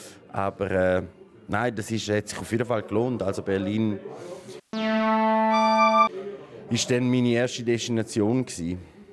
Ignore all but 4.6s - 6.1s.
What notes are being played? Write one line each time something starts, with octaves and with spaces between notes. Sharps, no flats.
A3
D6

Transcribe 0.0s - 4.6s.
Aber äh, nein, das ist, hat sich auf jeden Fall gelohnt. Also Berlin